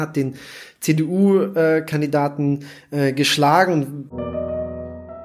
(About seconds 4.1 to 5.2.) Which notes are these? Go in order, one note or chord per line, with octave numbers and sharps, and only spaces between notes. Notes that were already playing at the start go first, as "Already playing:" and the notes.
Already playing: E2 B2 F#3 A#3
D5
D#5
D#5
E5